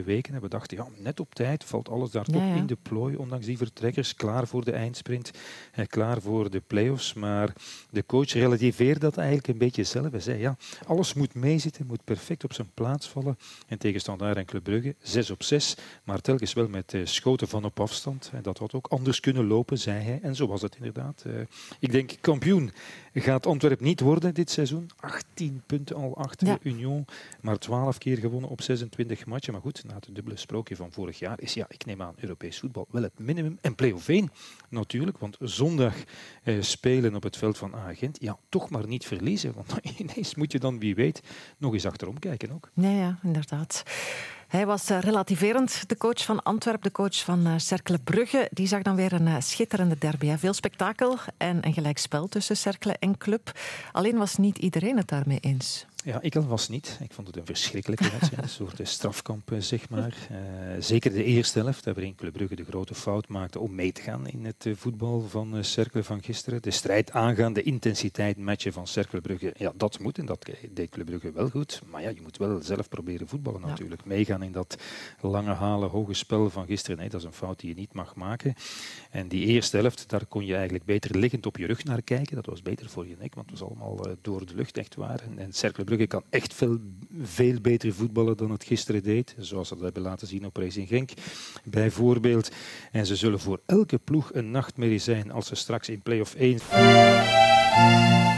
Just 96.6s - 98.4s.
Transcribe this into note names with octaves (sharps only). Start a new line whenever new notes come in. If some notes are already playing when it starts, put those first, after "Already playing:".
A#2 G3 D5 F5
E5 G5
A#2 F3 F5 A5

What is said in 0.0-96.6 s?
weken, hebben we dachten, ja, net op tijd valt alles daar toch ja, ja. in de plooi, ondanks die vertrekkers, klaar voor de eindsprint, eh, klaar voor de play-offs. Maar de coach relativeerde dat eigenlijk een beetje zelf. Hij zei, ja, alles moet meezitten, moet perfect op zijn plaats vallen. En tegen Standaard en Club Brugge, 6 op 6, maar telkens wel met uh, schoten van op afstand. En dat had ook anders kunnen lopen, zei hij. En zo was het inderdaad. Uh, ik denk, kampioen gaat Antwerp niet worden dit seizoen. 18 punten al achter ja. Union, maar 12 keer gewonnen op 26 matchen. Maar goed, na het dubbele sprookje van vorig jaar is, ja, ik neem aan, Europees voetbal wel het minimum. En play-off 1 natuurlijk, want zondag eh, spelen op het veld van Agent, ja, toch maar niet verliezen. Want ineens moet je dan, wie weet, nog eens achterom kijken ook. Ja, ja, inderdaad. Hij was uh, relativerend, de coach van Antwerp, de coach van uh, Cercle Brugge. Die zag dan weer een uh, schitterende derby. Veel spektakel en een gelijkspel tussen Cercle en Club. Alleen was niet iedereen het daarmee eens. Ja, ik was niet. Ik vond het een verschrikkelijke wedstrijd. Een soort strafkamp, zeg maar. Uh, zeker de eerste helft, waarin Club Brugge de grote fout maakte om mee te gaan in het voetbal van Cercle van gisteren. De strijd aangaan, de intensiteit matchen van Cercle Brugge. Ja, dat moet en dat deed Club Brugge wel goed. Maar ja, je moet wel zelf proberen voetballen ja. natuurlijk. Meegaan in dat lange halen, hoge spel van gisteren. Nee, dat is een fout die je niet mag maken. En die eerste helft, daar kon je eigenlijk beter liggend op je rug naar kijken. Dat was beter voor je nek, want het was allemaal door de lucht, echt waar. En, en Cercle Brugge Brugge kan echt veel, veel beter voetballen dan het gisteren deed. Zoals ze dat hebben laten zien op Racing Genk bijvoorbeeld. En ze zullen voor elke ploeg een nachtmerrie zijn als ze straks in play-off 1